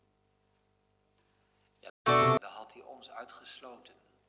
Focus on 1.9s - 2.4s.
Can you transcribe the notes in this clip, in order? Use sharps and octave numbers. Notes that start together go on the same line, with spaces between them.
B2 A3 D4 F#4 A4
C3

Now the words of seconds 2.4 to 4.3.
dan had hij ons uitgesloten.